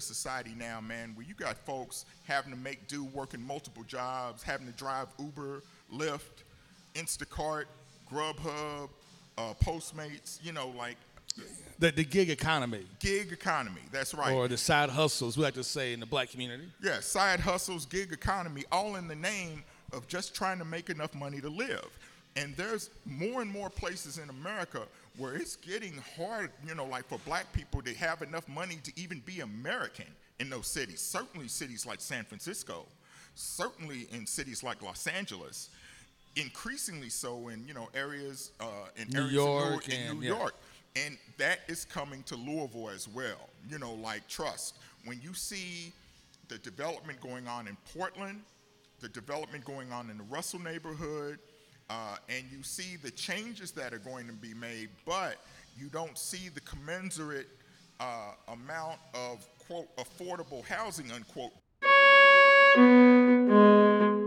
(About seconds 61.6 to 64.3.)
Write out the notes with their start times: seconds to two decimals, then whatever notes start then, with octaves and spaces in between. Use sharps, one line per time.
61.84 C#5
62.77 B3
63.49 G#3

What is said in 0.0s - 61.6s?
society now, man, where you got folks having to make do working multiple jobs, having to drive Uber, Lyft, Instacart, Grubhub, uh, Postmates, you know, like the, the gig economy. Gig economy, that's right. Or the side hustles, we like to say in the black community. Yeah, side hustles, gig economy, all in the name of just trying to make enough money to live. And there's more and more places in America where it's getting hard, you know, like for black people to have enough money to even be American in those cities. Certainly cities like San Francisco, certainly in cities like Los Angeles, increasingly so in, you know, areas uh, in New areas York in New, and, New yeah. York. And that is coming to Louisville as well. You know, like trust. When you see the development going on in Portland, the development going on in the Russell neighborhood, uh, and you see the changes that are going to be made, but you don't see the commensurate uh, amount of quote affordable housing unquote